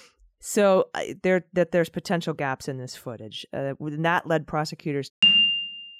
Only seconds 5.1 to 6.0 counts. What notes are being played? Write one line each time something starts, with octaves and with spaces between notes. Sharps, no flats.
F7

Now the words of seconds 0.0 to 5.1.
so I there that there's potential gaps in this footage, uh, and that led prosecutors